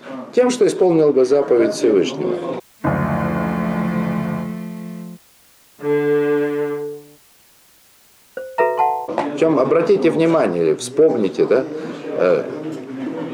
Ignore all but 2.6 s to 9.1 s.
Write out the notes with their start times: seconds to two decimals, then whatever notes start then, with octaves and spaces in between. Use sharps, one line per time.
2.84 F#1 D2 F3 A3
5.83 D3
8.37 C5
8.58 F#4 A4 B4 E5 A#5
8.78 F#5 A5 C6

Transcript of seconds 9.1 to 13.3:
Причем обратите внимание, вспомните, да, э,